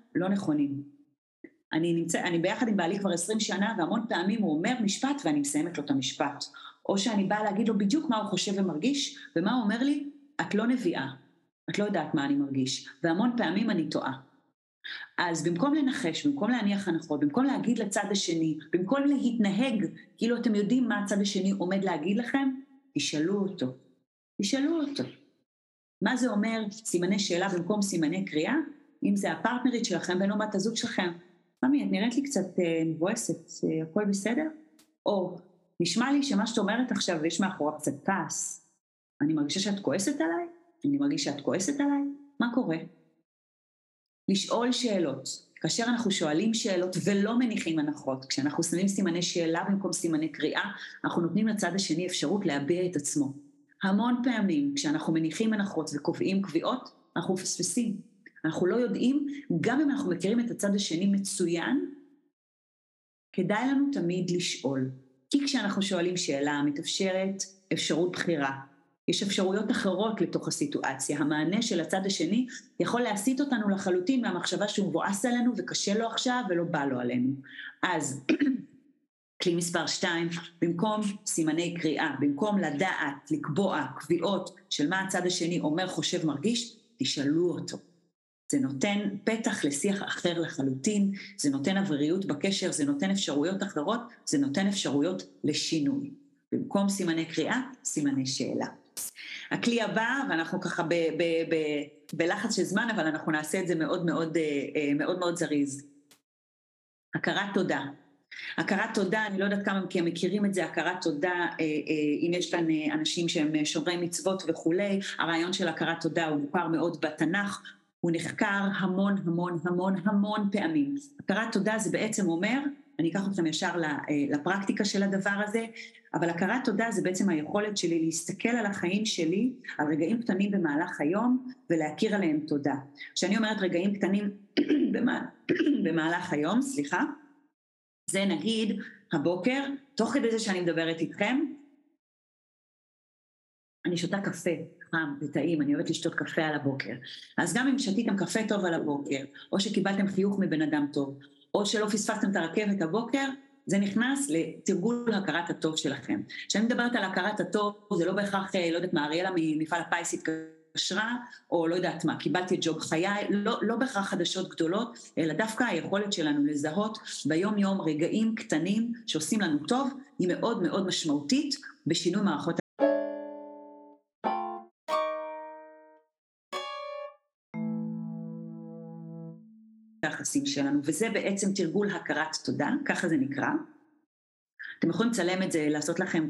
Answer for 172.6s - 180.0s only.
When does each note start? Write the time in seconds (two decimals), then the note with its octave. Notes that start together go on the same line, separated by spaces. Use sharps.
172.79 G#3 D4 C#5 E5
174.24 A3 F4 G5 A#5 B5
174.88 D#4 A#4 C#6 D6
176.53 C#5 D5 G#5
177.54 E3 A3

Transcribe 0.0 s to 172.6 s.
לא נכונים. אני נמצא, אני ביחד עם בעלי כבר עשרים שנה והמון פעמים הוא אומר משפט ואני מסיימת לו את המשפט. או שאני באה להגיד לו בדיוק מה הוא חושב ומרגיש, ומה הוא אומר לי, את לא נביאה, את לא יודעת מה אני מרגיש, והמון פעמים אני טועה. אז במקום לנחש, במקום להניח הנחות, במקום להגיד לצד השני, במקום להתנהג כאילו אתם יודעים מה הצד השני עומד להגיד לכם, תשאלו אותו. תשאלו אותו. מה זה אומר סימני שאלה במקום סימני קריאה? אם זה הפרטנרית שלכם, או בת הזוג שלכם, ממי, את נראית לי קצת אה, מבואסת, אה, הכל בסדר? או, נשמע לי שמה שאת אומרת עכשיו, יש מאחוריו קצת כעס. אני מרגישה שאת כועסת עליי? אני מרגיש שאת כועסת עליי? מה קורה? לשאול שאלות. כאשר אנחנו שואלים שאלות ולא מניחים הנחות, כשאנחנו שמים סימני שאלה במקום סימני קריאה, אנחנו נותנים לצד השני אפשרות להביע את עצמו. המון פעמים כשאנחנו מניחים הנחות וקובעים קביעות, אנחנו מפספסים. אנחנו לא יודעים, גם אם אנחנו מכירים את הצד השני מצוין, כדאי לנו תמיד לשאול. כי כשאנחנו שואלים שאלה, מתאפשרת אפשרות בחירה. יש אפשרויות אחרות לתוך הסיטואציה. המענה של הצד השני יכול להסיט אותנו לחלוטין מהמחשבה שהוא מבואס עלינו וקשה לו עכשיו ולא בא לו עלינו. אז כלי מספר שתיים, במקום סימני קריאה, במקום לדעת, לקבוע קביעות של מה הצד השני אומר, חושב, מרגיש, תשאלו אותו. זה נותן פתח לשיח אחר לחלוטין, זה נותן אוויריות בקשר, זה נותן אפשרויות אחרות, זה נותן אפשרויות לשינוי. במקום סימני קריאה, סימני שאלה. הכלי הבא, ואנחנו ככה ב, ב, ב, בלחץ של זמן, אבל אנחנו נעשה את זה מאוד מאוד, אה, אה, מאוד, מאוד זריז. הכרת תודה. הכרת תודה, אני לא יודעת כמה מכם מכירים את זה, הכרת תודה, אה, אם יש כאן אנשים שהם שומרי מצוות וכולי, הרעיון של הכרת תודה הוא מוכר מאוד בתנ"ך, הוא נחקר המון המון המון המון פעמים. הכרת תודה זה בעצם אומר, אני אקח אתכם ישר אה, לפרקטיקה של הדבר הזה, אבל הכרת תודה זה בעצם היכולת שלי להסתכל על החיים שלי, על רגעים קטנים במהלך היום ולהכיר עליהם תודה. כשאני אומרת רגעים קטנים במהלך היום, סליחה, זה נגיד הבוקר, תוך כדי זה שאני מדברת איתכם, אני שותה קפה חם וטעים, אני אוהבת לשתות קפה על הבוקר. אז גם אם שתיתם קפה טוב על הבוקר, או שקיבלתם חיוך מבן אדם טוב, או שלא פספסתם את הרכבת הבוקר, זה נכנס לתרגול הכרת הטוב שלכם. כשאני מדברת על הכרת הטוב, זה לא בהכרח, אה, לא יודעת מה, אריאלה ממפעל הפיס התקשרה, או לא יודעת מה, קיבלתי את ג'וב חיי, לא, לא בהכרח חדשות גדולות, אלא דווקא היכולת שלנו לזהות ביום-יום רגעים קטנים שעושים לנו טוב, היא מאוד מאוד משמעותית בשינוי מערכות